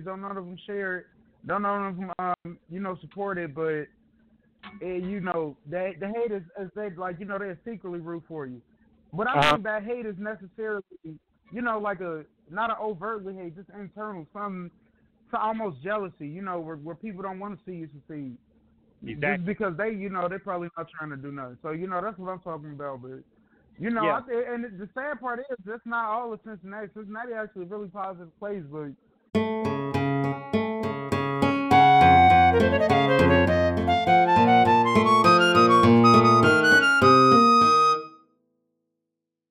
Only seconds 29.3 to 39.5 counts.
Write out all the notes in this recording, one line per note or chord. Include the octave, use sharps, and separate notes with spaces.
A3
C#3
C#3
C#4
A3
C#3
C#3
C#4
C#3 F#5
F2
F2
A#4
A3 C5
C#5
D#5
C#3 F5 F#5
C5
F2
C#5
F2 D#5
A3
F5
F3 F#5
A5
A#2
F#5
A#2 A5
C6
A3
C#6
F3 D#6
F6
A#2 D#6
C#6
A#2
D#6
A3
D#6
D#3 F6
F#6
C#4
F6
C3 D#6
A#3
D#3